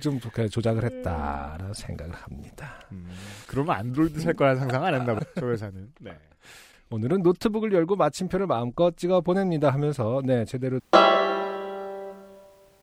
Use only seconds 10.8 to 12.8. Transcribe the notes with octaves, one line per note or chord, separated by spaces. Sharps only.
G3 G#4 C#5 E5